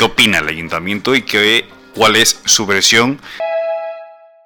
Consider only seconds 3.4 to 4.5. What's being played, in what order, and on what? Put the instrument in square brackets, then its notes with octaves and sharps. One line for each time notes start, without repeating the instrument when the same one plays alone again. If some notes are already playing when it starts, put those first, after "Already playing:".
Already playing: [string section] E5 G#5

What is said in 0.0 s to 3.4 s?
opina el ayuntamiento y qué, cuál es su versión